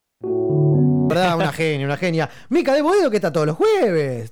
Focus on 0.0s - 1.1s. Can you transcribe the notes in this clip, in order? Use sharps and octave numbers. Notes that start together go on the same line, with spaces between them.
A2 F#4
D3
F#2 B3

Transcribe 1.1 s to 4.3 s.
verdad, una genia, una genia. Mica de Boedo que está todos los jueves.